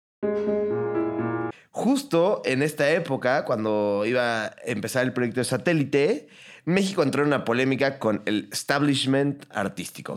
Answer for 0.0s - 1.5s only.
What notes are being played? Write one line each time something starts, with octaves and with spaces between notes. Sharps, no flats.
G#3
G#3
A#2
E4
A#2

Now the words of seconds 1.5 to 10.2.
justo en esta época, cuando iba a empezar el proyecto de satélite, México entró en una polémica con el establishment artístico.